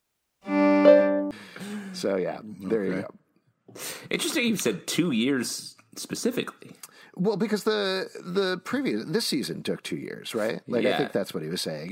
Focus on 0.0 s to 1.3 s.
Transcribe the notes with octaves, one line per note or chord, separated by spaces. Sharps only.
G3 D4
C5 D5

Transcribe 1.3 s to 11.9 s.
So yeah, there you go. Interesting. You said two years specifically. Well, because the the previous this season took two years, right? Like I think that's what he was saying.